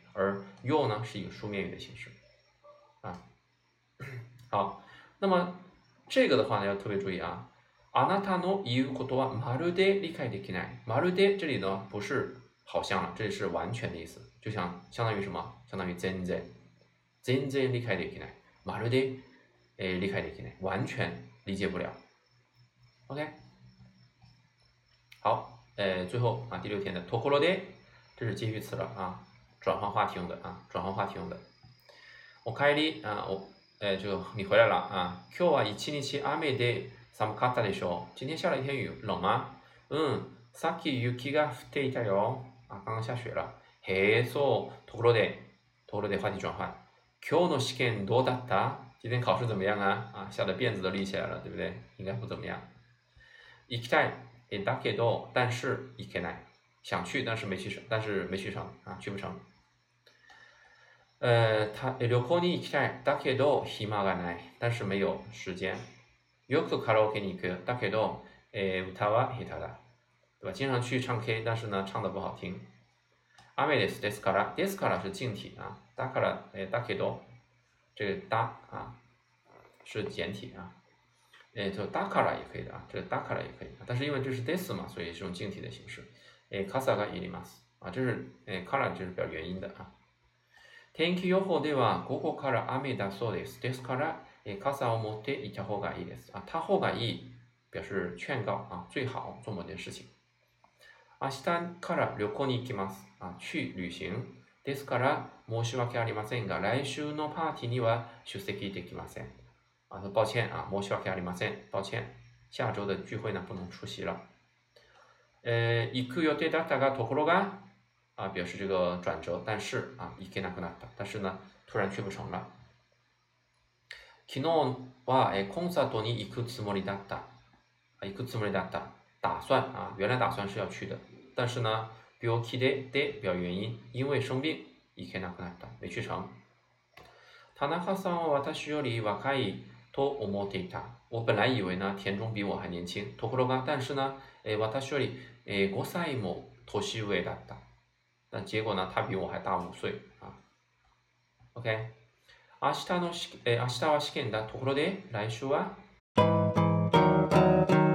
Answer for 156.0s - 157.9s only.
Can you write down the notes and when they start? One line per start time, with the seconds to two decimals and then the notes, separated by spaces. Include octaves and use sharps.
156.18 G#2 E3 B4
156.56 G#2 E3
156.93 E2 D#3 F#3 A#4
157.31 E2 D#3 F#3
157.69 D#3 F#3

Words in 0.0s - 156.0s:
而よ呢是一个书面语的形式啊。好，那么这个的话呢，要特别注意啊。あなたの言うことはまるで理解できない。まるで这里呢不是好像了，这里是完全的意思，就像相当于什么？相当于全然、全然理解できない。まるで诶理解できない，完全理解不了。OK，好，呃，最后啊第六天的ところで，这是接续词了啊，转换话题用的啊，转换话题用的。おかえり啊，我呃就你回来了啊。今日は一日雨で。寒かったでしょう。今天下了一天雨，冷吗？嗯。さっき雪が降っていたよ。啊，刚刚下雪了。へえ、そう。ところで、ところで话题转换。今日の試験どうだった？今天考试怎么样啊？啊，吓得辫子都立起来了，对不对？应该不怎么样。行きたい。え、だけど、但是行けない。想去，但是没去成，但是没去成啊，去不成。呃，他旅行に行きたい。だけど暇がない。但是没有时间。よくカラオケに行く。だけど、えー、歌は下手だ。对吧？经常去唱 K，但是呢，唱的不好听。雨です。ですから。ですから是静体啊。だから、えー、だけど、这个だ啊是简体啊。诶，就だから也可以的啊，这个だから也可以。但是因为这是です嘛，所以是用静体的形式。诶、傘がいります。啊，这是诶、から就是表原因的啊。天気予報では午後から雨だそうです。ですから。え、傘を持っていた方がいいです。啊，他方がいい表示劝告啊，最好做某件事情。明日から旅行に行きます。啊，去旅行？ですから申し訳ありませんが、来週のパーティーには出席できません。啊，抱歉啊，申し訳ありません。抱歉，下周的聚会呢不能出席了。呃，行く予定だったがところが啊，表示这个转折，但是啊，行けなくなった。但是呢，突然去不成了。昨日はコンサートに行くつもりだった。行くつもりだった。打算啊，原来打算是要去的，但是呢，病気でで表原因，因为生病行けなくなった，没去成。田中さんは私より若いと思っていた。我本来以为呢，田中比我还年轻。ところが、但是呢，え私よりえ5歳も年上だった。但结果呢，他比我还大五岁啊。OK，明日の試え明日は試験だところで来週は